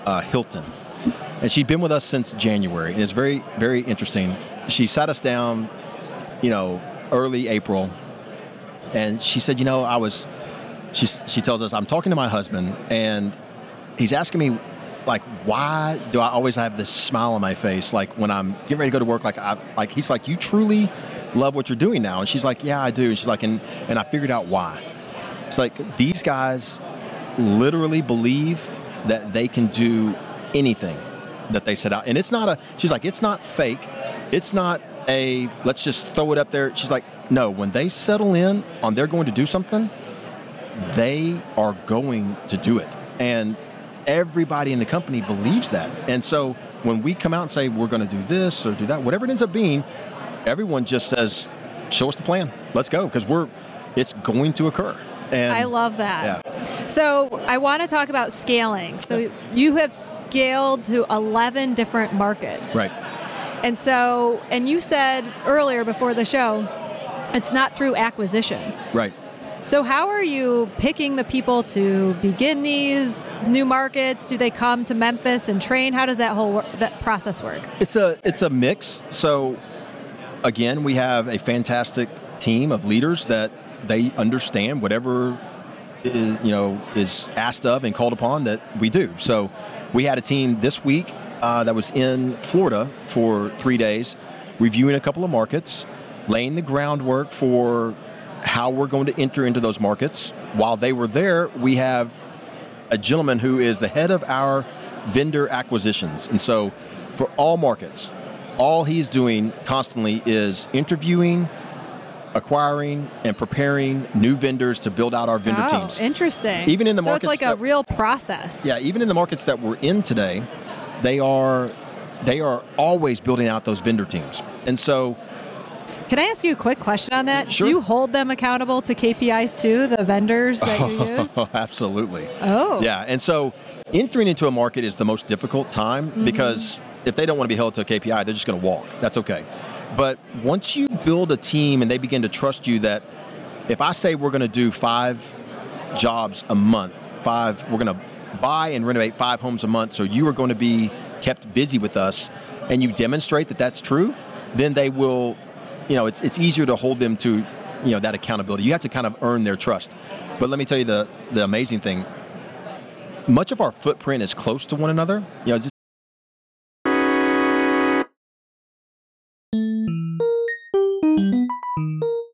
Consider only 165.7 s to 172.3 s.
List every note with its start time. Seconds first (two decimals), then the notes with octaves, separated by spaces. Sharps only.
166.86 C#4 D#4 F#4 G#4 B4
169.53 A3
169.88 E3
170.20 A#4
170.48 A#6
170.74 G4
171.03 D#4
171.17 G3
171.32 B3
171.50 B5
171.63 B5
171.77 D#3
172.02 A#4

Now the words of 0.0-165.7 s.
uh, Hilton, and she'd been with us since January, and it's very, very interesting. She sat us down, you know, early April, and she said, "You know, I was." She she tells us, "I'm talking to my husband, and he's asking me." Like, why do I always have this smile on my face? Like when I'm getting ready to go to work, like I like he's like, you truly love what you're doing now, and she's like, yeah, I do. And she's like, and and I figured out why. It's like these guys literally believe that they can do anything that they set out. And it's not a, she's like, it's not fake. It's not a, let's just throw it up there. She's like, no, when they settle in on they're going to do something, they are going to do it. And everybody in the company believes that. And so when we come out and say we're going to do this or do that, whatever it ends up being, everyone just says, show us the plan. Let's go. Because we're, it's going to occur. And I love that. Yeah. So I want to talk about scaling. So you have scaled to 11 different markets. Right. And so, and you said earlier before the show, it's not through acquisition. Right. So how are you picking the people to begin these new markets? Do they come to Memphis and train? How does that whole wor- that process work? It's a it's a mix. So again, we have a fantastic team of leaders that they understand whatever is, you know is asked of and called upon that we do. So we had a team this week uh, that was in Florida for three days, reviewing a couple of markets, laying the groundwork for how we're going to enter into those markets. While they were there, we have a gentleman who is the head of our vendor acquisitions. And so for all markets, all he's doing constantly is interviewing, acquiring, and preparing new vendors to build out our vendor oh, teams. interesting. Even in the so markets it's like a that- real process. Yeah, even in the markets that we're in today, they are they are always building out those vendor teams. And so Can I ask you a quick question on that? Sure. Do you hold them accountable to KPIs too, the vendors that you use? absolutely. Oh. Yeah, and so entering into a market is the most difficult time Mm-hmm. because if they don't want to be held to a KPI, they're just going to walk. That's okay. But once you build a team and they begin to trust you that if I say we're going to do five jobs a month, five, we're going to buy and renovate five homes a month, so you are going to be kept busy with us, and you demonstrate that that's true, then they will, you know, it's it's easier to hold them to, you know, that accountability. You have to kind of earn their trust. But let me tell you the the amazing thing. Much of our footprint is close to one another. You know, it's